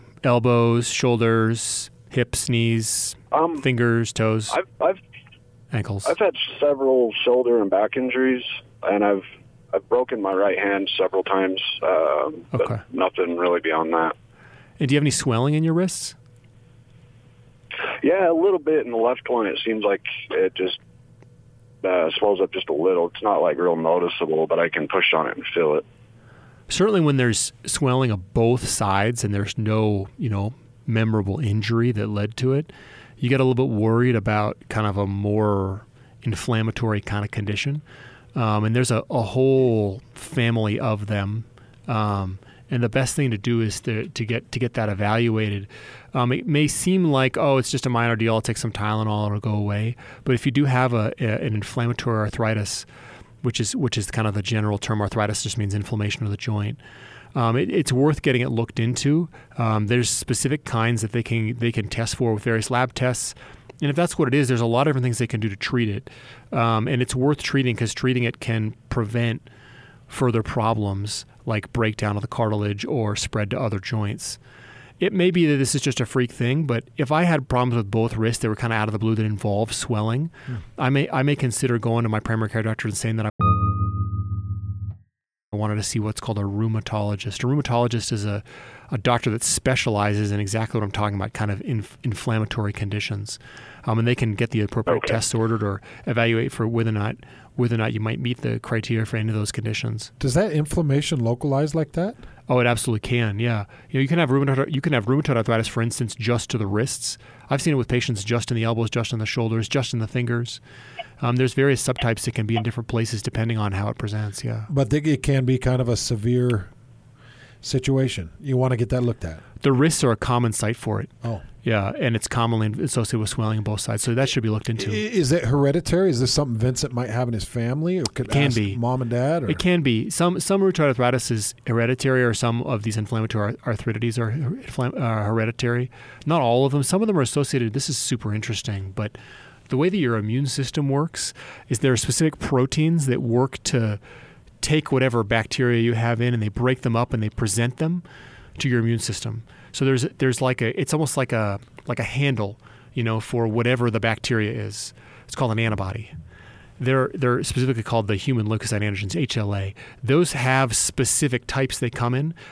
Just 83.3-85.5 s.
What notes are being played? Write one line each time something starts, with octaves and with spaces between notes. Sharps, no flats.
F2 G#2 D#6